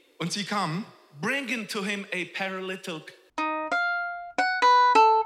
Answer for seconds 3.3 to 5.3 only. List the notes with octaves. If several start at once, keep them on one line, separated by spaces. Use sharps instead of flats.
D#4
F5
F#5
B4
A4